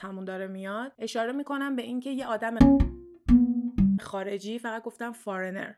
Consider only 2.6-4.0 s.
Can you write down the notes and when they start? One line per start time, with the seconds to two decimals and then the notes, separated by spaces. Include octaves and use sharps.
2.61 C#4
2.80 F4
3.28 A#3 B3
3.78 G3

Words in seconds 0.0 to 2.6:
همون داره میاد اشاره می‌کنم به اینکه یه آدم